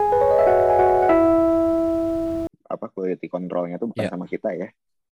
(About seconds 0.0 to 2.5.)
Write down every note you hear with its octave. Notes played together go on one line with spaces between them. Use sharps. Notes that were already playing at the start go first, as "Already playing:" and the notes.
Already playing: G#4 G#5
B4
C#5
D#5
E5
F#4 F#5
G#5
F#4 F#5
F#5
E4 E5